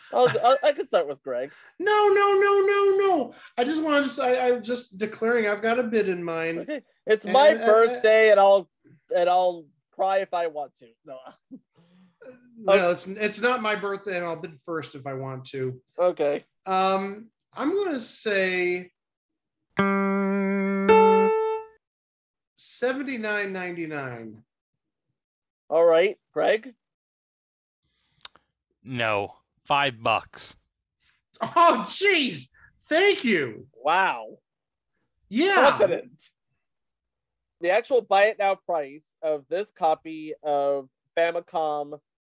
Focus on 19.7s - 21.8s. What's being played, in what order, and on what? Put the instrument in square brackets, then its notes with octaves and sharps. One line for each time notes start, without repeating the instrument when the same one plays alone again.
[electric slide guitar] G3
[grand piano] A4